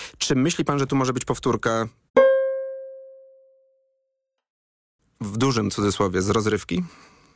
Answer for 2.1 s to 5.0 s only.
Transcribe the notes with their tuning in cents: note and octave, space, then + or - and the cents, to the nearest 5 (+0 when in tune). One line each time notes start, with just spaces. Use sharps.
C5 +30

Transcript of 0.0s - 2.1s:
Czy myśli pan, że tu może być powtórka